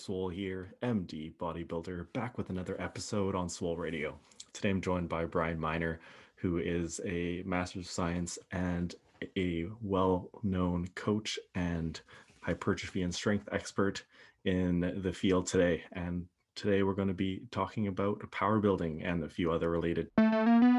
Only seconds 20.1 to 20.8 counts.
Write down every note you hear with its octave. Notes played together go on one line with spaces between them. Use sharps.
A3
A3
A#3
B3